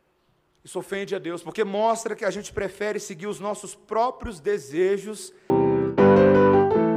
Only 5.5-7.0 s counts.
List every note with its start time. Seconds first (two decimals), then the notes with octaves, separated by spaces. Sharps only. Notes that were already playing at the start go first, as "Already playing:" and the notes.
Already playing: E2 C3 G3 G4
5.98 G2 D3 G3 B3 D4 B4
6.16 C5
6.35 B4
6.53 G4
6.71 E3 A3 A4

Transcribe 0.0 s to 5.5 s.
Isso ofende a Deus, porque mostra que a gente prefere seguir os nossos próprios desejos